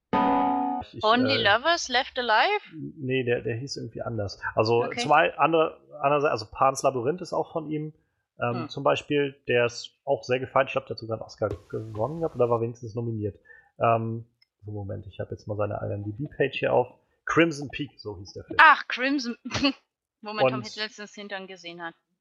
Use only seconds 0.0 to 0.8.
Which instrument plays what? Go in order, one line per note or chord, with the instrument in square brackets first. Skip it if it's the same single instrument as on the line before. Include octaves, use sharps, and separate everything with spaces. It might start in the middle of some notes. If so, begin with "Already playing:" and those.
[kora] B3 [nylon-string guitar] C#4 [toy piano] D#5 E5 A5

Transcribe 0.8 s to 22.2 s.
Ich, ich, Only äh, Lovers Left Alive? Nee, der, der hieß irgendwie anders. Also okay. zum andere, andererseits, also Pan's Labyrinth ist auch von ihm. Ähm, hm. Zum Beispiel, der ist auch sehr gefeiert. Ich glaube, der hat sogar einen Oscar gewonnen gehabt oder war wenigstens nominiert. Ähm, so, Moment, ich habe jetzt mal seine IMDb-Page hier auf. Crimson Peak, so hieß der Film. Ach, Crimson, wo man und, Tom Hiddlestons Hintern gesehen hat.